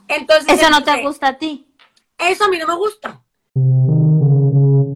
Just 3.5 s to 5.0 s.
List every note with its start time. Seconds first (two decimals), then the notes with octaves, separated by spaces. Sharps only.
3.56 C3
3.88 D#3
4.21 C#3
4.52 C#3